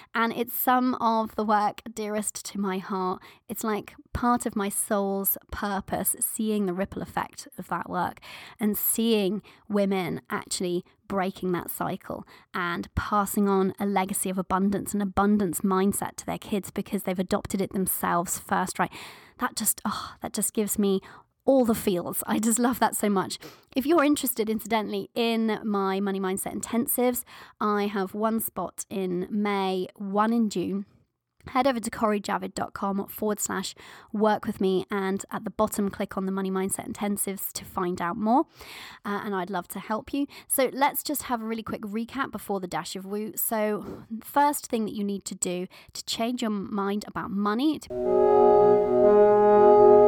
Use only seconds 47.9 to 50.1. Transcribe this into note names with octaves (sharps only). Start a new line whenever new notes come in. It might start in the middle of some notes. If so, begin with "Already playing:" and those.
Already playing: B2
F#3 G#4
B2
B2
B2
G#3 G#4
G#3
B2
B2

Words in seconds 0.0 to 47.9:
And it's some of the work dearest to my heart. It's like part of my soul's purpose, seeing the ripple effect of that work and seeing women actually breaking that cycle and passing on a legacy of abundance and abundance mindset to their kids because they've adopted it themselves first, right? That just, oh, that just gives me all the feels. I just love that so much. If you're interested, incidentally, in my Money Mindset Intensives, I have one spot in May, one in June. Head over to corijavid.com forward slash work with me and at the bottom click on the money mindset intensives to find out more uh, and i'd love to help you. So let's just have a really quick recap before the dash of woo. So first thing that you need to do to change your mind about money to